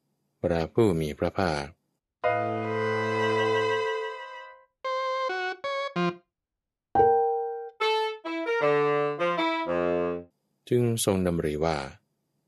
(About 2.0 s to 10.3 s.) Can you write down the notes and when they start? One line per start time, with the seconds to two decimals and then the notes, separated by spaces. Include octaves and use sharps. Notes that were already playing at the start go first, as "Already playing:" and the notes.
2.24 A2 B4 D#5 F5
2.67 A4 C5 B5
4.85 C5
5.29 F#4
5.64 C#5
5.96 F3
6.95 A#4 G5
7.81 A4
8.25 E4
8.46 A#4
8.61 D3
9.19 F3
9.38 E4
9.67 F2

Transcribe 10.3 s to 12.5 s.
จึงทรงดำริว่า